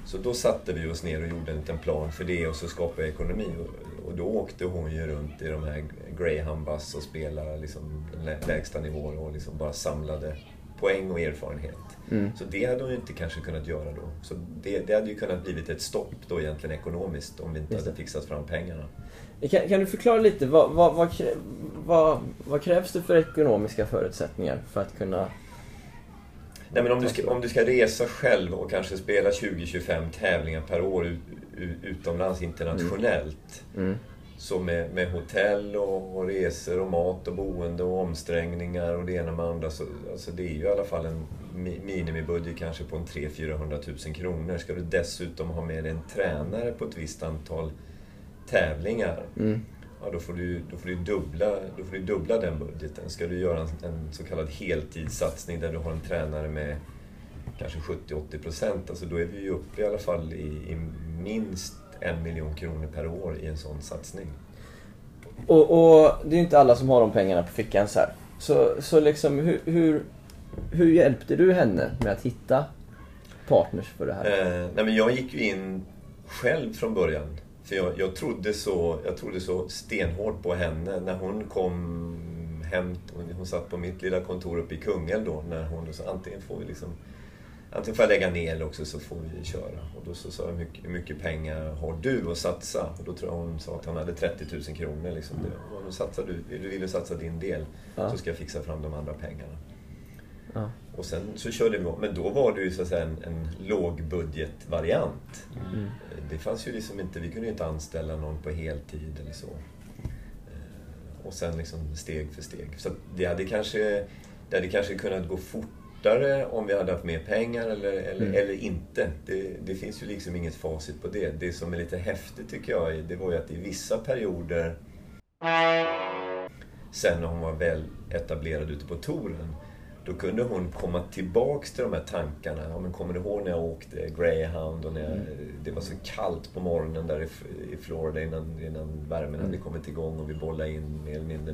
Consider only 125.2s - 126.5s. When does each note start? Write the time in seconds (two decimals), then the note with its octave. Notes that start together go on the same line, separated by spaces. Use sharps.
125.42 E3
125.85 F#2